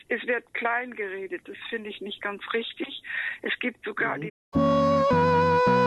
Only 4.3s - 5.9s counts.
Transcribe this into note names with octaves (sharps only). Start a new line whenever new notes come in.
F#2 E3 A#3 C#4 C#5
F#2 E3 B3 B4
B2 F#3 B3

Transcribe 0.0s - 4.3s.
es wird klein geredet, das finde ich nicht ganz richtig. Es gibt sogar mhm. die